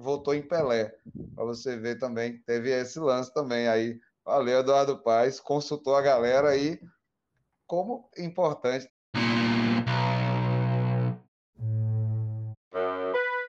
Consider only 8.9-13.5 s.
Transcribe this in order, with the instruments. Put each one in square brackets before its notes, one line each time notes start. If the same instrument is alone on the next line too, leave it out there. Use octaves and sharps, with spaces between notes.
[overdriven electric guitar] C2 A#2
B1
[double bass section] A2
[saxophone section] F#2
B4